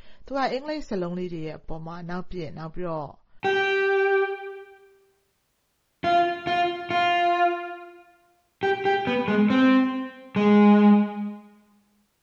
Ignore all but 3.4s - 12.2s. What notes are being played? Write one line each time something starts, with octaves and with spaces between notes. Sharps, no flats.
G4
F4
F4
F4
G4
G4
B3
G#3
C4
G#3